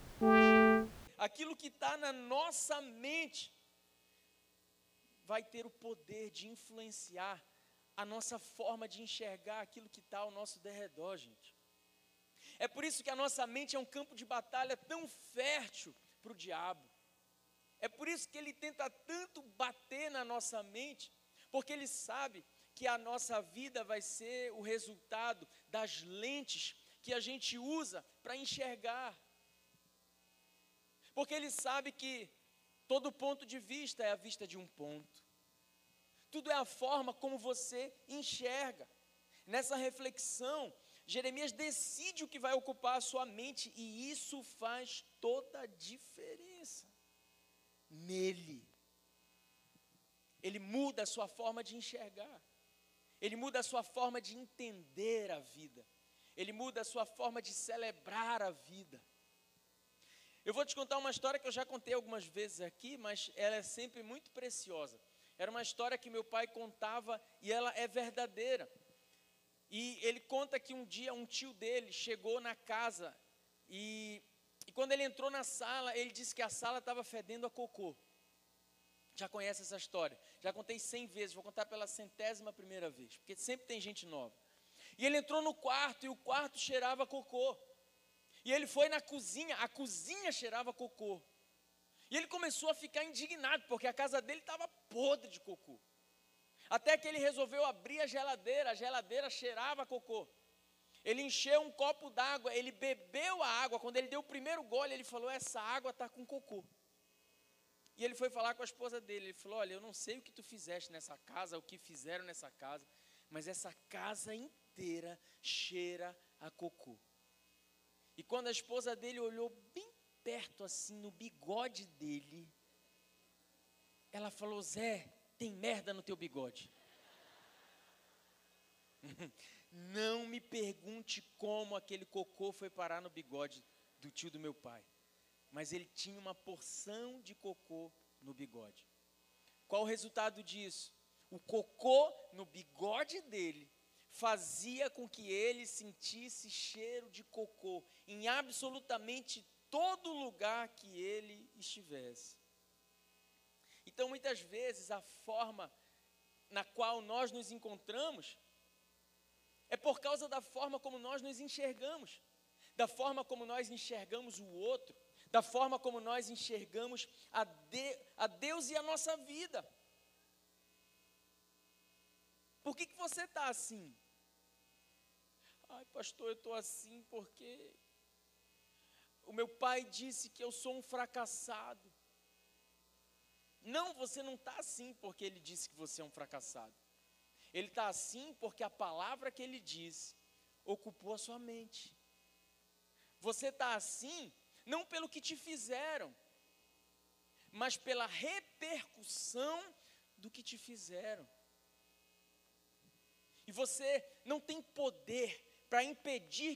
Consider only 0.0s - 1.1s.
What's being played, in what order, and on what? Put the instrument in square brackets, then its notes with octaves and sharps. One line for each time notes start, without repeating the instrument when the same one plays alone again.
[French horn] A3 [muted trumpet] G4